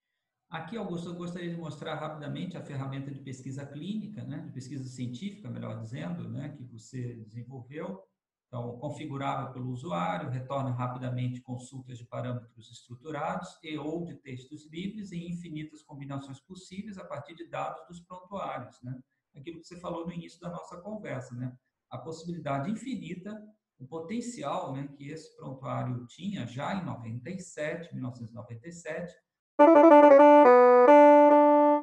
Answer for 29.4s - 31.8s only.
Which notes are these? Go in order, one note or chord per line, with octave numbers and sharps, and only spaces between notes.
D4
E4
D4
E4
D4
D4
C#4
D4
B3
D4
D4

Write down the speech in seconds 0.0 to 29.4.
Aqui, Augusto, eu gostaria de mostrar rapidamente a ferramenta de pesquisa clínica, né, de pesquisa científica, melhor dizendo, né, que você desenvolveu. Então, configurável pelo usuário, retorna rapidamente consultas de parâmetros estruturados e ou de textos livres em infinitas combinações possíveis a partir de dados dos prontuários. Né? Aquilo que você falou no início da nossa conversa, né? a possibilidade infinita, o potencial né, que esse prontuário tinha já em 97, 1997,